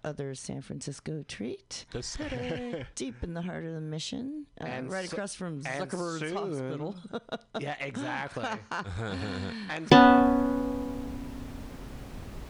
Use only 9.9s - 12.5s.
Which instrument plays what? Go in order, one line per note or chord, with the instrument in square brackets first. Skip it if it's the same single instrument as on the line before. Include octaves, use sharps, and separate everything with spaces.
[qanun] B3 C#4 A5